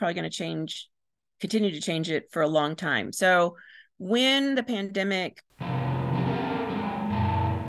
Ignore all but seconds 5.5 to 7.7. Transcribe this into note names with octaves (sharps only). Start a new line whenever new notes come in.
C3 F3 B3
F3 C4 C#4 G4
A3 C4 A4 A#4
F#3 G#3
F#2 A#2 A5